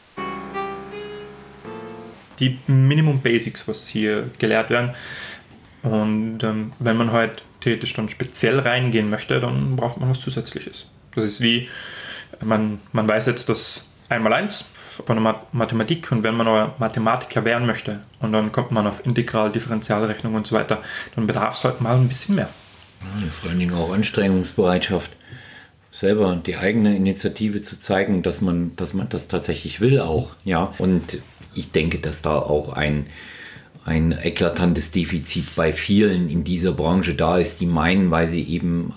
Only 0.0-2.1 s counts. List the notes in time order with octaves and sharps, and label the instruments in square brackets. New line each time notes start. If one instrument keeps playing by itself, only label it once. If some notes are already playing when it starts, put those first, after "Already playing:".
[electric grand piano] C#2 C#3 E3 G3 [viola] F#4
[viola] G4
G#4
[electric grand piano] A2 F3 A#3 [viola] A4